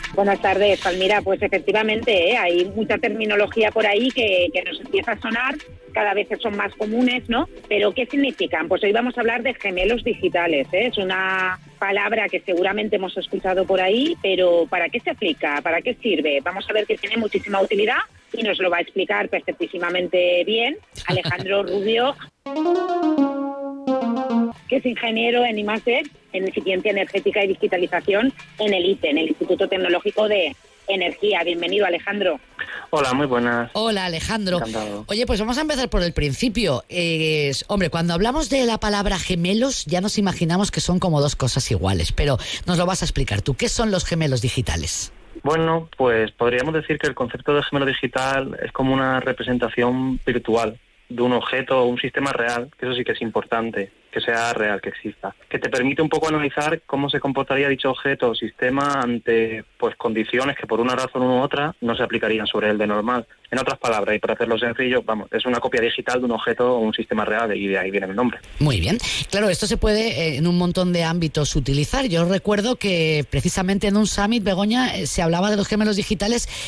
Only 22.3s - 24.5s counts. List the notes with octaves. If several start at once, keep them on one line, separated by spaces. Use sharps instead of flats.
C#4
D#4
F4
F#4
F4
D#4
C#4
C4
A#3
C4
A#3